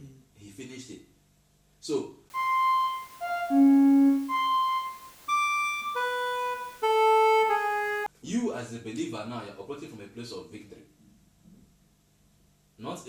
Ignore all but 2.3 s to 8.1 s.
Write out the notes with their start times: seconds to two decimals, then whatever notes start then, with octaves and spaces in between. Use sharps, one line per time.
2.33 C6
3.20 F5
3.50 C#4
4.28 C6
5.28 D6
5.95 B4
6.83 A4
7.49 G#4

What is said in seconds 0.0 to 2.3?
Mm. He finished it. So